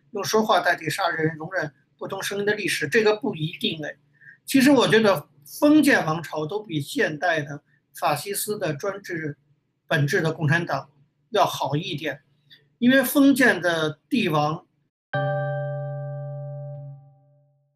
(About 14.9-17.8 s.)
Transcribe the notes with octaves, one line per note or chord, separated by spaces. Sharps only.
C#3 D5 G5 G6